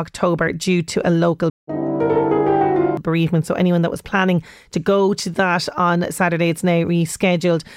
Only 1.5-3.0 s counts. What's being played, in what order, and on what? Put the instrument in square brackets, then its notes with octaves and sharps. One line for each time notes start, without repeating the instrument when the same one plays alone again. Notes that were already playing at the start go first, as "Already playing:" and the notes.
[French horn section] D3 G3 C4 E4 [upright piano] D#4
[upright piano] A#4
A4
A#4
G#4
G4
F#4
F4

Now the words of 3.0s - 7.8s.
bereavement. So, anyone that was planning to go to that on Saturday, it's now rescheduled